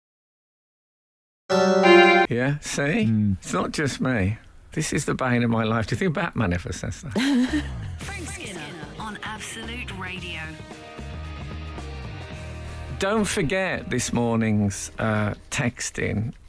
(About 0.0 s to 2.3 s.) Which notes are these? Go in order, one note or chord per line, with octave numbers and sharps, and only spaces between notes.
F#3 G3 A5
F4 G5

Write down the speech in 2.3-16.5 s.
Yeah, see, it's not just me. This is the bane of my life. Do you think Batman ever says that? Frank Skinner on Absolute Radio. Don't forget this morning's uh, texting.